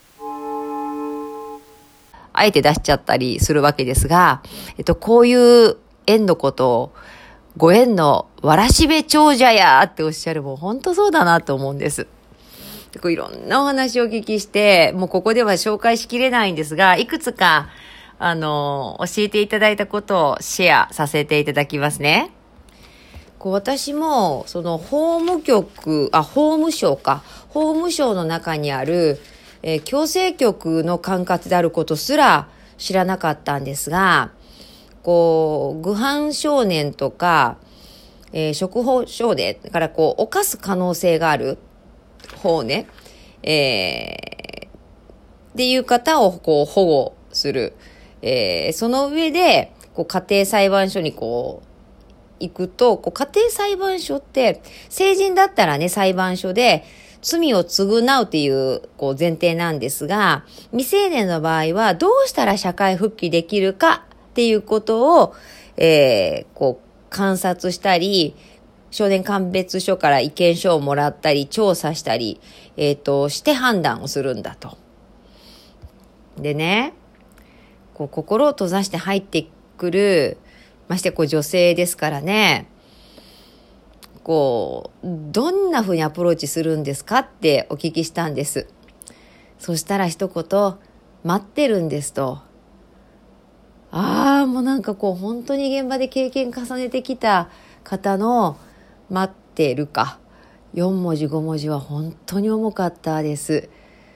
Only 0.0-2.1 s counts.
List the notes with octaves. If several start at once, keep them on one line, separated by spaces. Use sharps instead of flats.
D4 A4 G#5 C6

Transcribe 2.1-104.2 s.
あえて出しちゃったりするわけですが、えっと、こういう縁のことを、ご縁のわらしべ長者やっておっしゃる、もう本当そうだなと思うんです。いろんなお話をお聞きして、もうここでは紹介しきれないんですが、いくつか、あの、教えていただいたことをシェアさせていただきますね。こう私も、その法務局、あ、法務省か。法務省の中にある、えー、強制局の管轄であることすら知らなかったんですが、こう、愚犯少年とか、えー、食法少年だからこう、犯す可能性がある方ね、えー、っていう方をこう保護する。えー、その上で、こう、家庭裁判所にこう、行くと、こう、家庭裁判所って、成人だったらね、裁判所で、罪を償うっていう、こう、前提なんですが、未成年の場合は、どうしたら社会復帰できるかっていうことを、えー、こう、観察したり、少年鑑別所から意見書をもらったり、調査したり、えっ、ー、と、して判断をするんだと。でね、こう心を閉ざして入ってくる、ましてこう女性ですからね、こう、どんな風にアプローチするんですかってお聞きしたんです。そしたら一言、待ってるんですと。ああ、もうなんかこう本当に現場で経験重ねてきた方の待ってるか。4文字5文字は本当に重かったです。